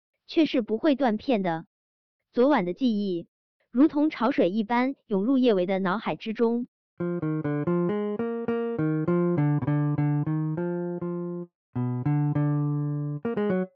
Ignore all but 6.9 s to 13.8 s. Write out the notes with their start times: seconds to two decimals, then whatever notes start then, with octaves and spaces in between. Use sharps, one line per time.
7.00 F3
7.22 D#3
7.44 D3
7.67 F3
7.89 G#3
8.19 A#3
8.48 A#3
8.79 D#3
9.08 F3
9.38 D3
9.62 B2
9.67 D3
9.98 D3
10.26 D#3
10.57 F3
11.01 F3
11.76 B2
12.06 D3
12.35 D3
13.25 A#3
13.37 G#3
13.50 F#3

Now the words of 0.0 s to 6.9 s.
却是不会断片的。昨晚的记忆如同潮水一般涌入叶维的脑海之中。